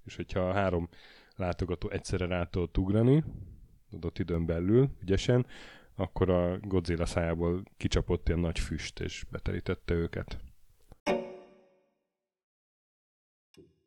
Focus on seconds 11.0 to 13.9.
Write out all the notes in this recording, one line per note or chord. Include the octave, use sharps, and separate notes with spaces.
F#3 A#3 B3 D4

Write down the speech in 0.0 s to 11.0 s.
És hogyha a három látogató egyszerre rá tudott ugrani, adott időn belül, ügyesen, akkor a Godzilla szájából kicsapott ilyen nagy füst, és beterítette őket.